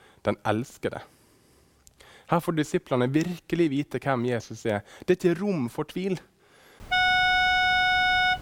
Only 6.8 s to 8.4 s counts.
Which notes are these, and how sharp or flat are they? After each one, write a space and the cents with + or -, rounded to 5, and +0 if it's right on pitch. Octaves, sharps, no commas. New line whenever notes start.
F#5 -10